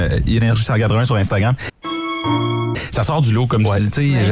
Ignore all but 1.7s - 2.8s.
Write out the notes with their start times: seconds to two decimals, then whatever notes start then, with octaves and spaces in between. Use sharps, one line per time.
1.84 E4 C#6
2.24 A#2 D4 A#5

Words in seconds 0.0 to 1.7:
Énergie 181 sur Instagram.